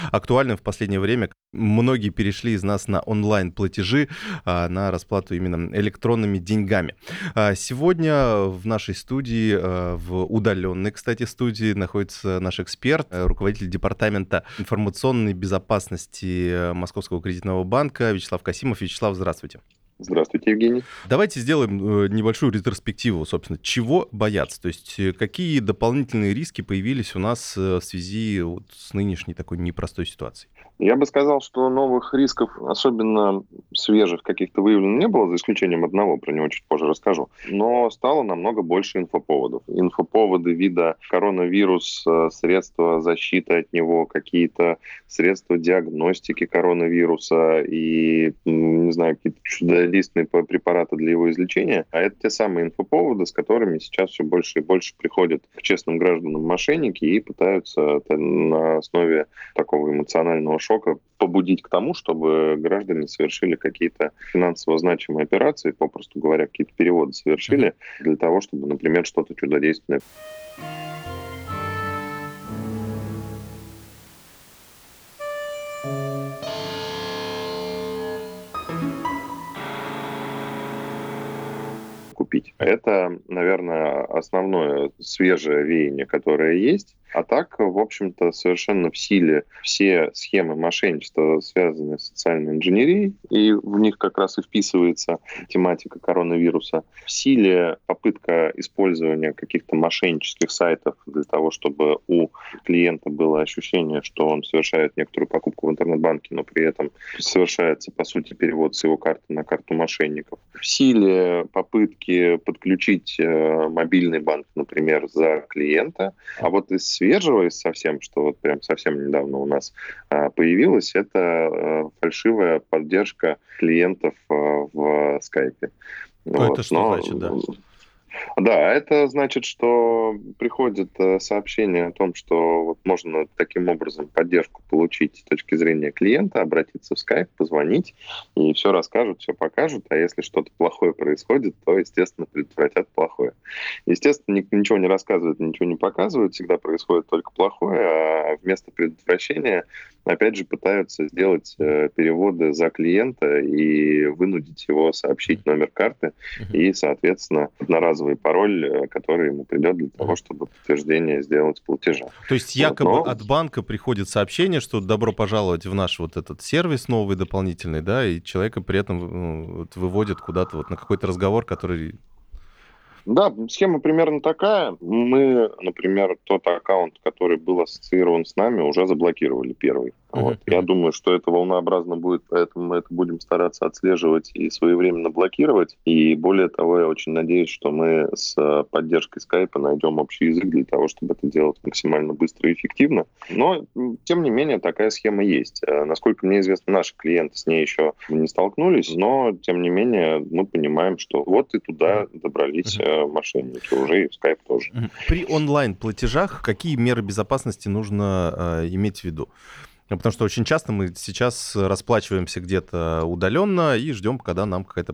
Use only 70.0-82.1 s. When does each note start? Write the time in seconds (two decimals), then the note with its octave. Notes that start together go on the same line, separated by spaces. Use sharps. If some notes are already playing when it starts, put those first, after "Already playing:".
70.14 D#5
70.57 D#3 F4 F5
71.06 F2 C3 A#4 C6
71.47 G2 D#3 G3 A4 E6
71.83 D3 G3
72.46 C#2 G#2 E3 A3 C#4
75.20 D5
75.84 C#3 E5
76.43 A4 D#5
78.54 D#6
78.69 E3
78.82 C#4
79.05 B5
79.56 A2 C#3 G3